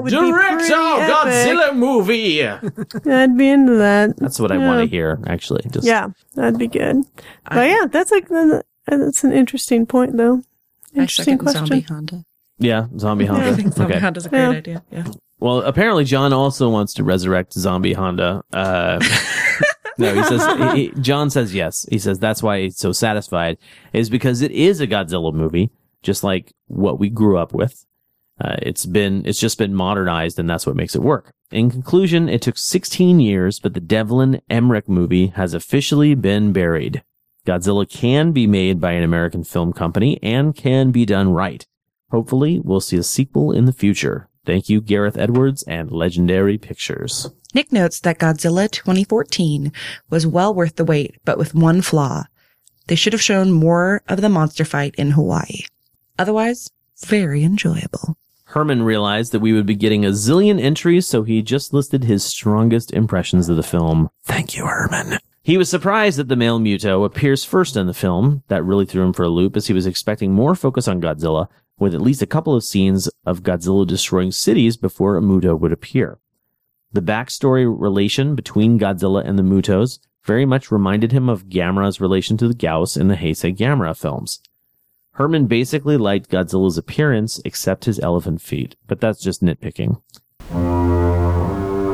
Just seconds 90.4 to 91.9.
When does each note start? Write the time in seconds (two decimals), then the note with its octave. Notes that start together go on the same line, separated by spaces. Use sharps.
90.51 F2
91.44 G2